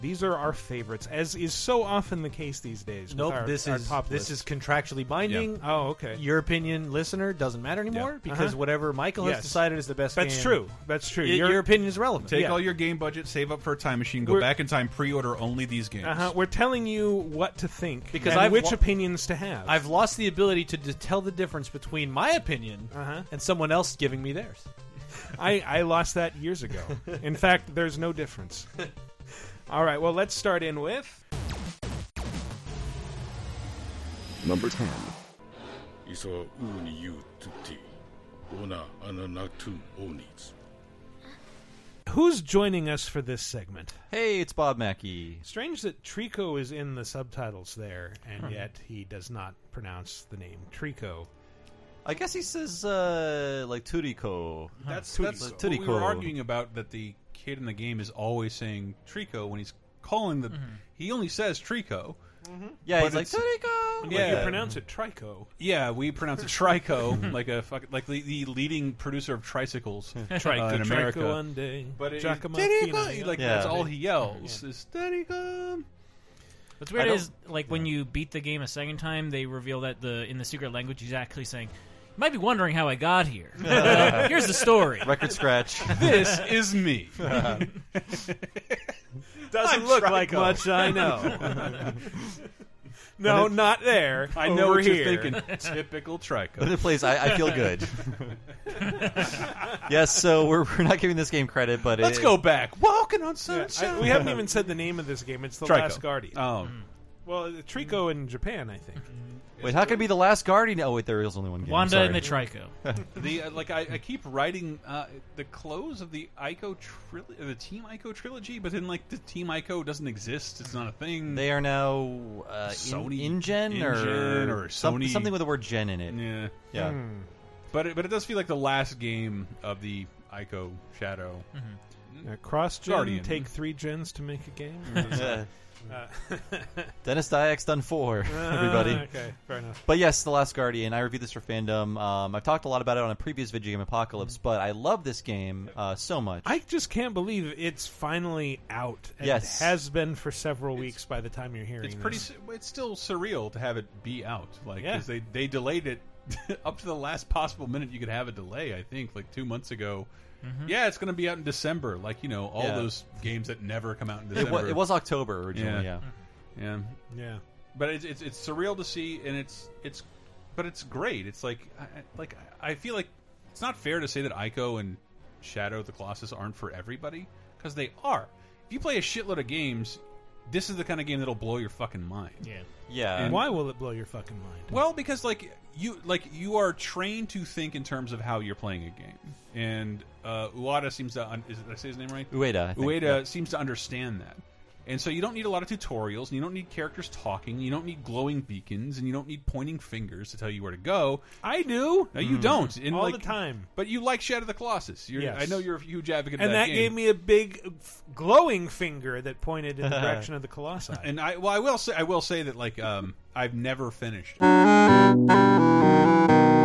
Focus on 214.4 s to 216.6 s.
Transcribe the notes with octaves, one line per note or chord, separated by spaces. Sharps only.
F#3 D4
G#3
B2 G3
F#3
G3 D4
E3
D#3 F#3
E3
B2 D#3